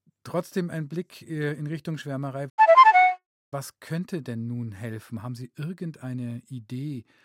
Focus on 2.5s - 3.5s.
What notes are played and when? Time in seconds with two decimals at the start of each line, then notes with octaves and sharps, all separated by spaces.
2.59 A5
2.67 E5
2.76 C6
2.85 A5
2.93 F#5